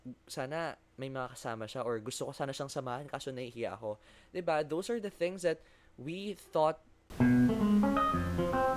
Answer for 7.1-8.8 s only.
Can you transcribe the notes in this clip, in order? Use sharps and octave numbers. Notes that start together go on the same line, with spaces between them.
B2
A3
G#3
C#4
D#5
F2
F3
C4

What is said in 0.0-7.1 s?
sana may mga kasama siya or gusto ko sana siyang samahan kaso nahihiya ako. 'Di ba? Those are the things that we thought